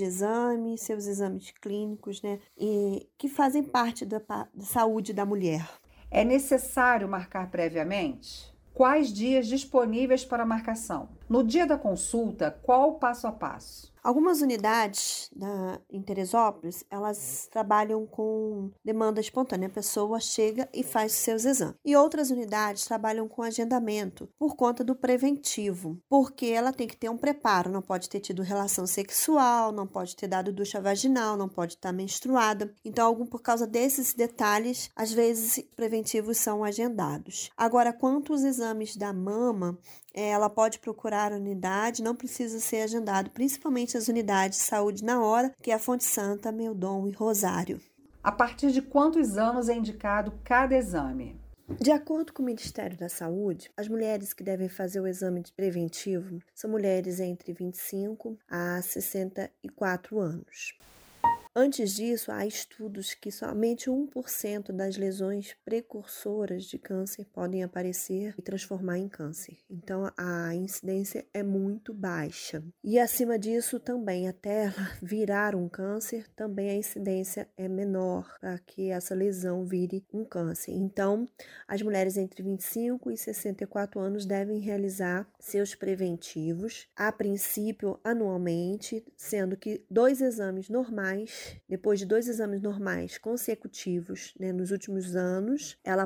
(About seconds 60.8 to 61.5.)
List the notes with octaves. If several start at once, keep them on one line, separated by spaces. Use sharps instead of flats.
A#5